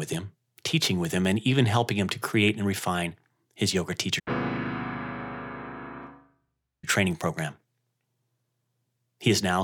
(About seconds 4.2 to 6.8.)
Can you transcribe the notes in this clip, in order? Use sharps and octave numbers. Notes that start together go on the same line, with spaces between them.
C2 A#2 C#3 E3 B3